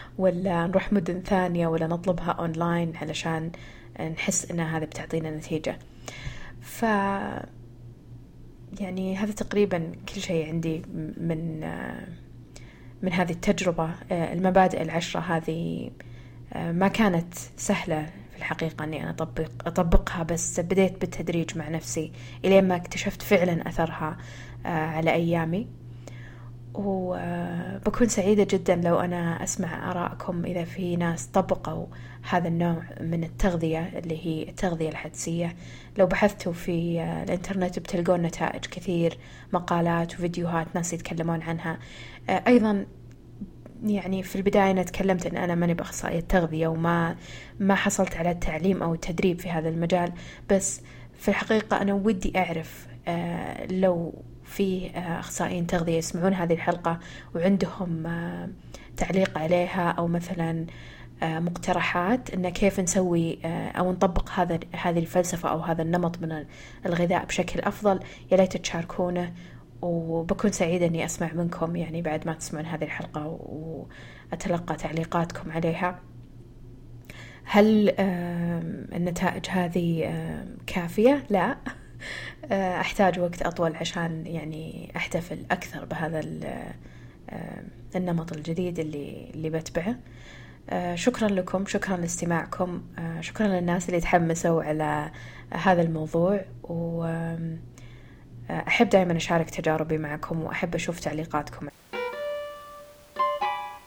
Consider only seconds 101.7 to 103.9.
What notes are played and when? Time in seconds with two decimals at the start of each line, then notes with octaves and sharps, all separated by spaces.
101.93 A#4 B4
102.13 D5
103.16 D5 C6
103.41 G#5 B5 C#6 D6